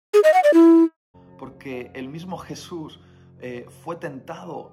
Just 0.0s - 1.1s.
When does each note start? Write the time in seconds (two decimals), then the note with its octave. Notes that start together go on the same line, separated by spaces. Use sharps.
0.14 G#4
0.24 D#5
0.34 F#5
0.44 D5
0.54 E4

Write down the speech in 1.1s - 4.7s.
porque el mismo Jesús eh, fue tentado